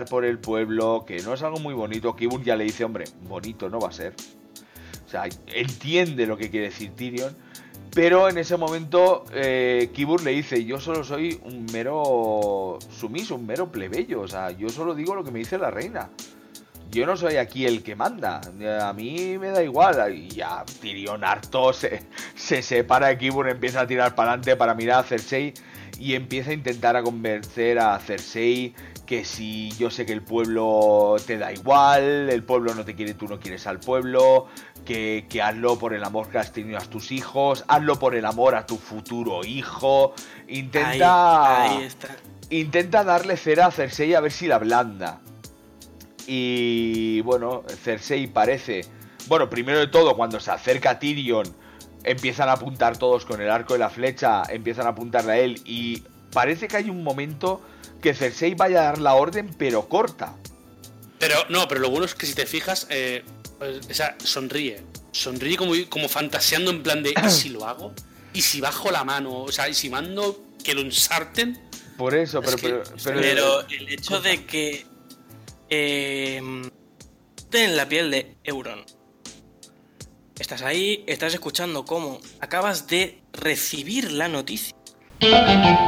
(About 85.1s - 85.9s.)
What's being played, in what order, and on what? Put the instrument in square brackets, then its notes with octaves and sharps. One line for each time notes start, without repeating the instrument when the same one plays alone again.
[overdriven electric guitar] A3
[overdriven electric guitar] B3 [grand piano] F5
[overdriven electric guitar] G3 [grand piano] G5
[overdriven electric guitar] F3 [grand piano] A5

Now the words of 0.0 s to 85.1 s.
por el pueblo, que no es algo muy bonito. Kibur ya le dice, hombre, bonito no va a ser. O sea, entiende lo que quiere decir Tyrion. Pero en ese momento eh, Kibur le dice, yo solo soy un mero sumiso, un mero plebeyo. O sea, yo solo digo lo que me dice la reina. Yo no soy aquí el que manda. A mí me da igual. Y ya Tyrion harto se, se separa de Kibur, empieza a tirar para adelante para mirar a Cersei y empieza a intentar a convencer a Cersei que si yo sé que el pueblo te da igual, el pueblo no te quiere, tú no quieres al pueblo, que, que hazlo por el amor que has tenido a tus hijos, hazlo por el amor a tu futuro hijo, intenta, Ahí, ahí está. intenta darle cera a Cersei a ver si la ablanda. Y bueno, Cersei parece, bueno, primero de todo, cuando se acerca a Tyrion, empiezan a apuntar todos con el arco y la flecha, empiezan a apuntarle a él y parece que hay un momento que Cersei vaya a dar la orden, pero corta. Pero no, pero lo bueno es que si te fijas, eh, pues, esa sonríe. Sonríe como, como fantaseando en plan de ¿y si lo hago? ¿Y si bajo la mano? O sea, ¿y si mando que lo ensarten? Por eso, pero, Es que- pero, pero- Pero el hecho de que eh, ten la piel de Euron. Estás ahí, estás escuchando cómo acabas de recibir la noticia